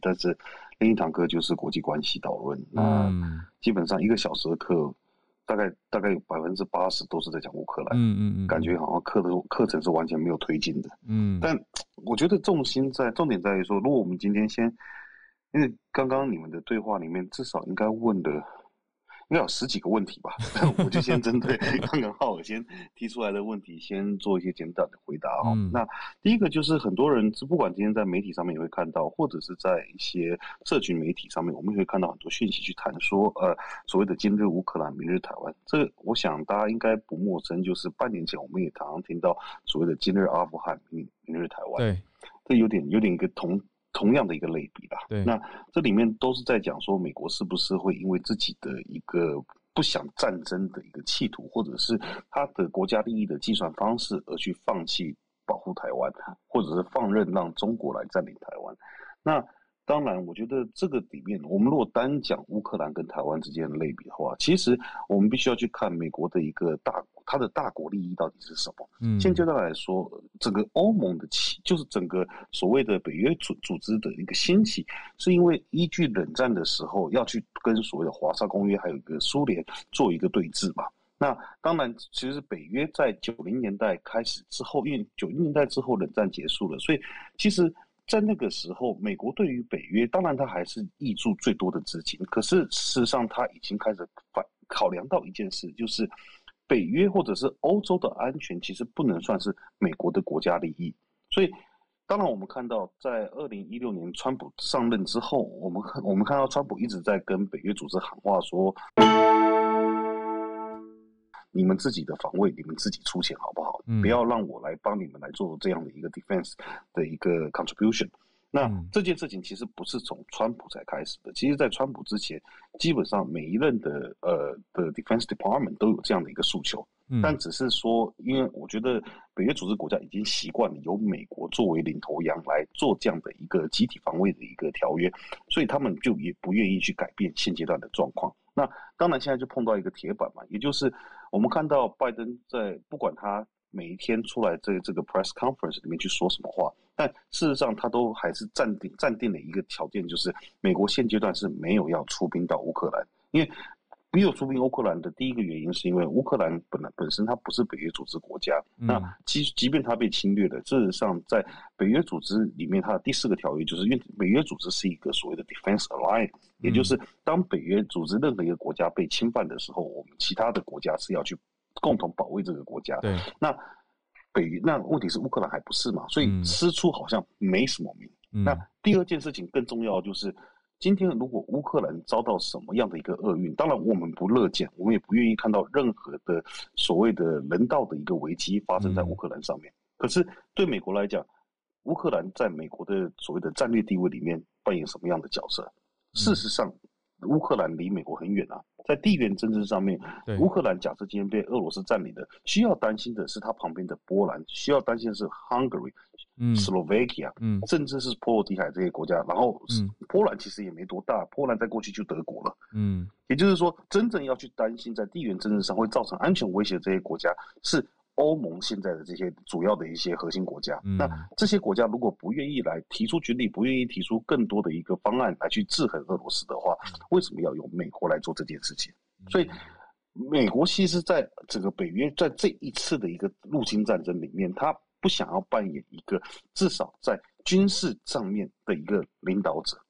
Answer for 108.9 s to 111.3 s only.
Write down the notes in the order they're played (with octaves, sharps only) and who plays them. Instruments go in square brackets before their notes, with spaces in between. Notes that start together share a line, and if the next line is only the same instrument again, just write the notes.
[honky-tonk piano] A3 E4 A4 F#7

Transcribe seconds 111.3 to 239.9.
你们自己的防卫，你们自己出钱好不好？不要让我来帮你们来做这样的一个 defense 的一个 contribution。那这件事情其实不是从川普才开始的，其实在川普之前，基本上每一任的呃的 defense department 都有这样的一个诉求。但只是说，因为我觉得北约组织国家已经习惯了由美国作为领头羊来做这样的一个集体防卫的一个条约，所以他们就也不愿意去改变现阶段的状况。那当然，现在就碰到一个铁板嘛，也就是我们看到拜登在不管他 每一天出来在这个 press conference 里面去说什么话，但事实上他都还是暂定暂定了一个条件，就是美国现阶段是没有要出兵到乌克兰，因为。没有出兵乌克兰的第一个原因，是因为乌克兰本来本身它不是北约组织国家。那即即便它被侵略了，事实上在 北约组织里面，它的第四个条约就是，因为北约组织是一个所谓的 defense alliance，也就是当北约组织任何一个国家被侵犯的时候，我们其他的国家是要去 共同保卫这个国家。对，那北约那问题是乌克兰还不是嘛？所以吃出好像没什么名。那第二件事情更重要就是。今天如果乌克兰遭到什么样的一个厄运，当然我们不乐见，我们也不愿意看到任何的所谓的人道的一个危机发生在乌克兰上面。可是对美国来讲，乌克兰在美国的所谓的战略地位里面扮演什么样的角色？事实上。乌克兰离美国很远啊，在地缘政治上面，乌克兰假设今天被俄罗斯占领的，需要担心的是它旁边的波兰，需要担心的是 Hungary、嗯，Slovakia，嗯，甚至是波罗的海这些国家。然后，波兰其实也没多大，波兰在过去就德国了，嗯，也就是说，真正要去担心在地缘政治上会造成安全威胁这些国家是。欧盟现在的这些主要的一些核心国家，那这些国家如果不愿意来提出军力，不愿意提出更多的一个方案来去制衡俄罗斯的话，为什么要由美国来做这件事情？所以，美国其实在这个北约在这一次的一个入侵战争里面，他不想要扮演一个至少在军事上面的一个领导者。